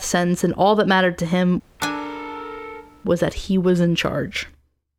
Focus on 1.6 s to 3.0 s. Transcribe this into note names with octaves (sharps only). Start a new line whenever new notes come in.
D4 A4 A#4 G#5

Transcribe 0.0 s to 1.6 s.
sentence, and all that mattered to him